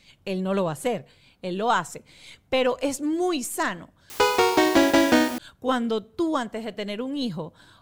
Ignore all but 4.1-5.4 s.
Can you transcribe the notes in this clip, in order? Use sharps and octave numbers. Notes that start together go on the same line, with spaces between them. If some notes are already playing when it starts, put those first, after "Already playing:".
G#4 B4
F#4 A#4
D#4 F#4
C#4 E4
C#4 E4
B3 D#4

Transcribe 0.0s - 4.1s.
él no lo va a hacer, él lo hace. Pero es muy sano